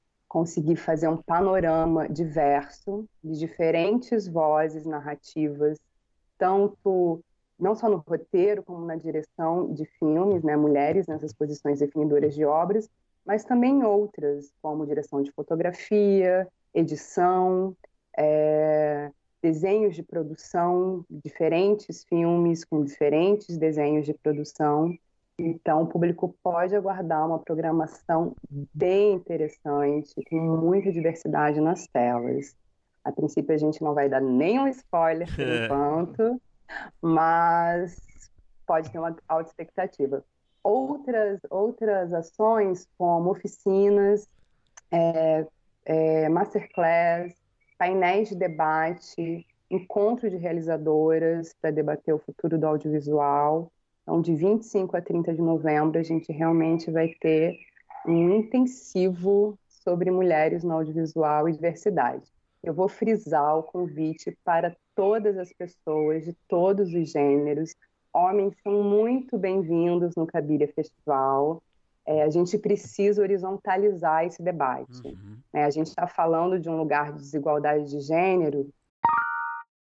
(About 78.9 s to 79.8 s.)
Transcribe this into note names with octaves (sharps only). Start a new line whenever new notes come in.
A#5 D6 D#6 F6 F#6